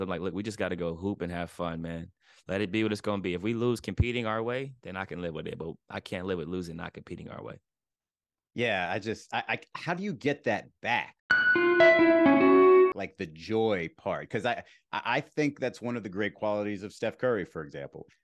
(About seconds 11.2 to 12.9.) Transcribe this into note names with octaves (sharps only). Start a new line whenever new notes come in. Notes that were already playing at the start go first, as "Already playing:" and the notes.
F#6
F4
E5
E4
C#4
F#4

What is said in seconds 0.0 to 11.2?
I'm like, look, we just got to go hoop and have fun, man. Let it be what it's gonna be. If we lose competing our way, then I can live with it. But I can't live with losing not competing our way. Yeah, I just I, I how do you get that back?